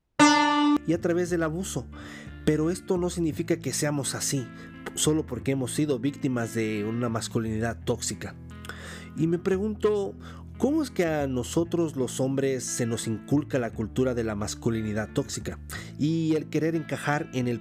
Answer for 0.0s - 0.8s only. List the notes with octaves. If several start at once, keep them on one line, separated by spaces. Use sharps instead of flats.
D4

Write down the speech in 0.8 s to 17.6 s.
y a través del abuso. Pero esto no significa que seamos así, solo porque hemos sido víctimas de una masculinidad tóxica. Y me pregunto, ¿cómo es que a nosotros los hombres se nos inculca la cultura de la masculinidad tóxica y el querer encajar en el